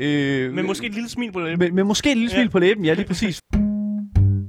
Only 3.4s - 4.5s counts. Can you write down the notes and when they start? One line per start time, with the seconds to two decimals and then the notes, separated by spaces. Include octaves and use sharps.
3.53 G#3
4.15 G2